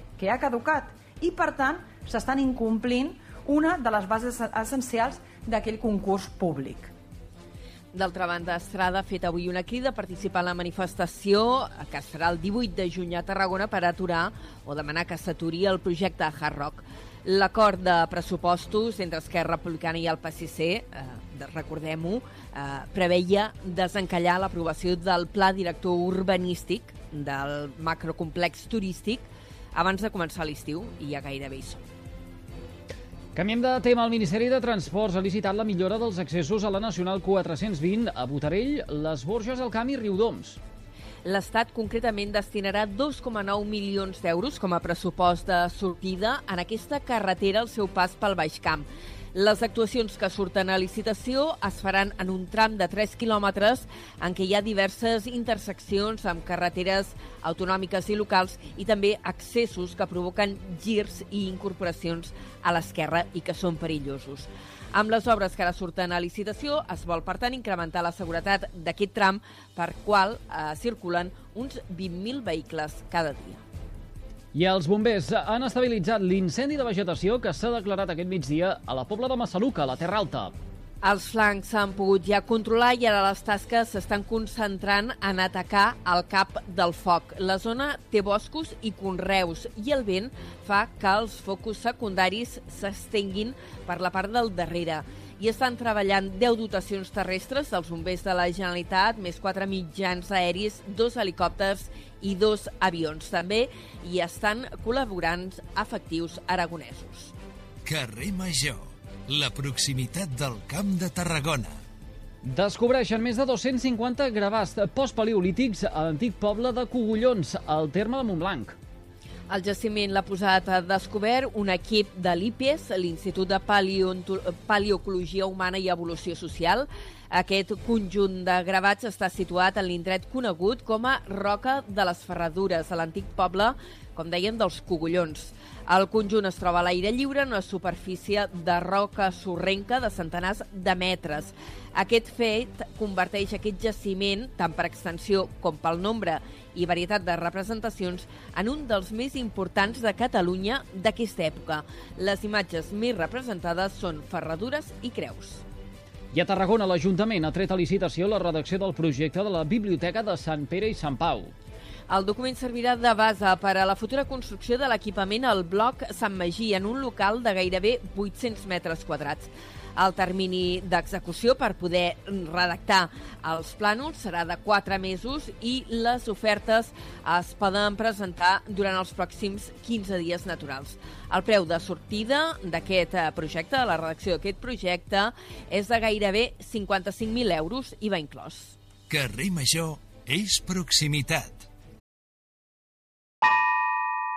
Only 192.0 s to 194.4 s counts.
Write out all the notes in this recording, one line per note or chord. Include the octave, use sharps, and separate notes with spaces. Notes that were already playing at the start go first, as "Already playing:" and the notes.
A5 B5 D6 A#6 D#7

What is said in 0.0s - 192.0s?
que ha caducat, i per tant s'estan incomplint una de les bases essencials d'aquell concurs públic. D'altra banda, Estrada ha fet avui una crida a participar en la manifestació que es farà el 18 de juny a Tarragona per aturar o demanar que s'aturi el projecte Hard Rock. L'acord de pressupostos entre Esquerra Republicana i el PSC, eh, recordem-ho, eh, preveia desencallar l'aprovació del pla director urbanístic del macrocomplex turístic abans de començar l'estiu i ja gairebé hi som. Canviem de tema. El Ministeri de Transports ha licitat la millora dels accessos a la Nacional 420 a Botarell, les Borges, el Camp i Riudoms l'Estat concretament destinarà 2,9 milions d'euros com a pressupost de sortida en aquesta carretera al seu pas pel Baix Camp. Les actuacions que surten a licitació es faran en un tram de 3 quilòmetres en què hi ha diverses interseccions amb carreteres autonòmiques i locals i també accessos que provoquen girs i incorporacions a l'esquerra i que són perillosos. Amb les obres que ara surten a licitació es vol, per tant, incrementar la seguretat d'aquest tram per qual eh, circulen uns 20.000 vehicles cada dia. I els bombers han estabilitzat l'incendi de vegetació que s'ha declarat aquest migdia a la Pobla de Massaluca, a la Terra Alta. Els flancs s'han pogut ja controlar i ara les tasques s'estan concentrant en atacar el cap del foc. La zona té boscos i conreus i el vent fa que els focus secundaris s'estenguin per la part del darrere i estan treballant 10 dotacions terrestres dels bombers de la Generalitat, més 4 mitjans aèris, dos helicòpters i dos avions. També hi estan col·laborant efectius aragonesos. Carrer Major, la proximitat del Camp de Tarragona. Descobreixen més de 250 gravats postpaleolítics a l'antic poble de Cogullons, al terme de Montblanc. El jaciment l'ha posat a descobert un equip de l'IPES, l'Institut de Paleontologia Humana i Evolució Social. Aquest conjunt de gravats està situat en l'indret conegut com a Roca de les Ferradures, a l'antic poble, com dèiem, dels Cogullons. El conjunt es troba a l'aire lliure en una superfície de roca sorrenca de centenars de metres. Aquest fet converteix aquest jaciment, tant per extensió com pel nombre i varietat de representacions, en un dels més importants de Catalunya d'aquesta època. Les imatges més representades són ferradures i creus. I a Tarragona, l'Ajuntament ha tret a licitació la redacció del projecte de la Biblioteca de Sant Pere i Sant Pau. El document servirà de base per a la futura construcció de l'equipament al bloc Sant Magí en un local de gairebé 800 metres quadrats. El termini d'execució per poder redactar els plànols serà de 4 mesos i les ofertes es poden presentar durant els pròxims 15 dies naturals. El preu de sortida d'aquest eh, projecte, de la redacció d'aquest projecte, és de gairebé 55.000 euros i va inclòs. Carrer Major és proximitat.